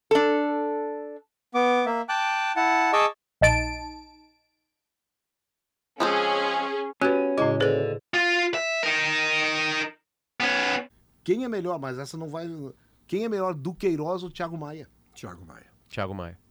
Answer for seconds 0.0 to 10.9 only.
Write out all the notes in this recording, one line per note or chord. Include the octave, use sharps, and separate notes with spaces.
D4 A4
B3 D6
A#3 E5
G5 A5 D6 F#6
E4 F#5 A5
G#4 D#5 A5 C#6 D6 E6
A#1 D#4 A5 D7
F3 G#3 C4 C#4 G#4
B3 C#4 F#4 G4 F#6 G#6
A2 C#3 G#3 E4
D#2 D3 G#4 B4 C5
F4
E5
D#4 A#4
B3 C#4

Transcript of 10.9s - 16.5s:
Quem é melhor? Mas essa não vai. Quem é melhor, do Queiroz ou Thiago Maia? Thiago Maia. Thiago Maia.